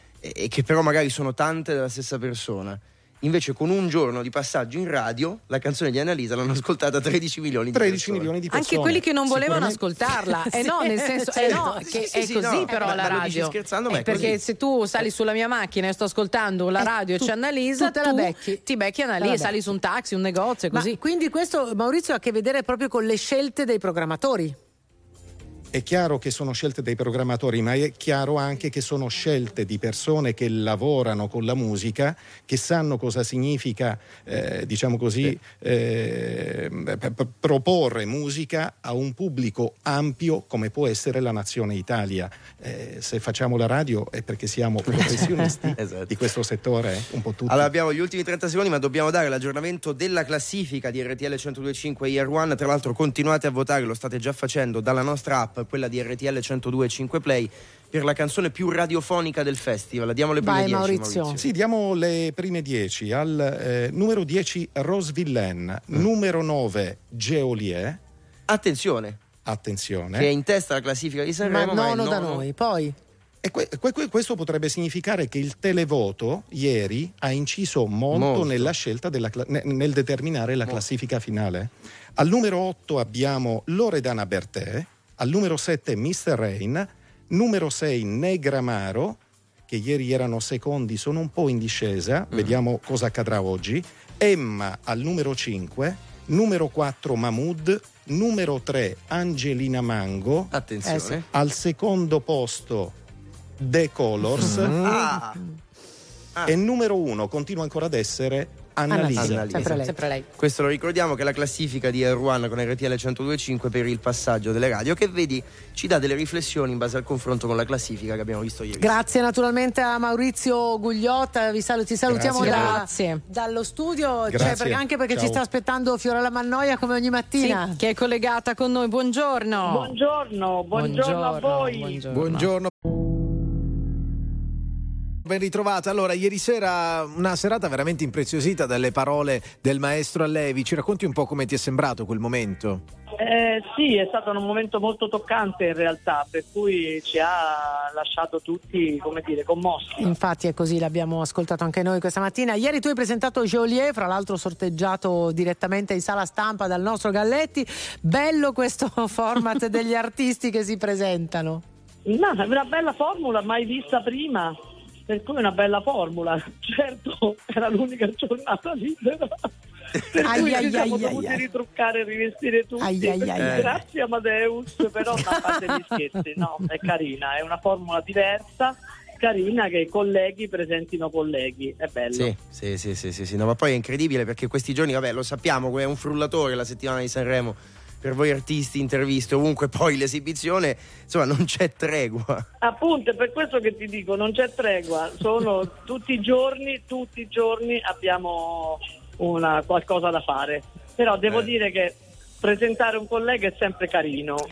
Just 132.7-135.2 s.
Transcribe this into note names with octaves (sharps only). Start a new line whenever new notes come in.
D#1 E3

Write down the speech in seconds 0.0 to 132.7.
e, e che però magari sono tante della stessa persona. Invece con un giorno di passaggio in radio, la canzone di Annalisa l'hanno ascoltata 13 milioni di 13 persone. milioni di Anche quelli che non volevano Sicuramente- ascoltarla, eh Sì, no, nel senso, eh no, che sì, è sì, così no, però eh, la ma radio. scherzando, ma Eh, è perché così. se tu sali sulla mia macchina e sto ascoltando la radio e c'è Annalisa, tu te la tu becchi. ti becchi Annalisa, sali su un taxi, un negozio e Ma così. quindi questo Maurizio ha a che vedere proprio con le scelte dei programmatori. È chiaro che sono scelte dei programmatori, ma è chiaro anche che sono scelte di persone che lavorano con la musica, che sanno cosa significa, eh, diciamo così, eh, proporre musica a un pubblico ampio come può essere la nazione Italia. Eh, se facciamo la radio è perché siamo professionisti di questo settore, un po' tutti. Allora abbiamo gli ultimi 30 secondi, ma dobbiamo dare l'aggiornamento della classifica di RTL 1025 Year One. Tra l'altro continuate a votare, lo state già facendo dalla nostra app, quella di RTL 1025 Play, per la canzone più radiofonica del festival. Diamo le prime 10 Sì, diamo le prime 10. Al eh, numero 10 Rose Villain, numero 9 Geolier. Attenzione. Attenzione. Che è in testa alla classifica di Sanremo, ma, è nono da noi, poi. E que- que- que- questo potrebbe significare che il televoto ieri ha inciso molto, Molto. nella scelta della cla- ne- nel determinare la classifica finale. Al numero 8 abbiamo Loredana Bertè, al numero 7 Mr. Rain, numero 6 Negramaro, che ieri erano secondi, sono un po' in discesa, vediamo cosa accadrà oggi. Emma al numero 5, numero 4 Mahmood, numero 3 Angelina Mango. Attenzione. Eh sì. Al secondo posto The Colors. Ah. E numero 1 continua ancora ad essere Annalisa. Annalisa. Sempre lei. Questo lo ricordiamo che è la classifica di Erwan con RTL 1025 per il passaggio delle radio che vedi ci dà delle riflessioni in base al confronto con la classifica che abbiamo visto ieri. Grazie naturalmente a Maurizio Gugliotta, vi salu- ti salutiamo Grazie. da- dallo studio, cioè, perché- anche perché ci Ciao. sta aspettando Fiorella Mannoia come ogni mattina. Sì, che è collegata con noi. Buongiorno. Buongiorno, buongiorno, a voi. Buongiorno.